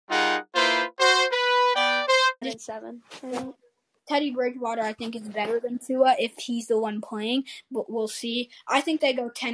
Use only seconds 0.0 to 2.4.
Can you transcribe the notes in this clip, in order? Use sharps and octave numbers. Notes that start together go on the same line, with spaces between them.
G3 D#4 F4 G#4 A#4 F#5
A#3 E4 F4 B4 C5
F#4 C5
B4
B3 D5 G5
C5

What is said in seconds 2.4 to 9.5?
Ten just and seven. Teddy Bridgewater I think is better than Tua if he's the one playing, but we'll see. I think they go ten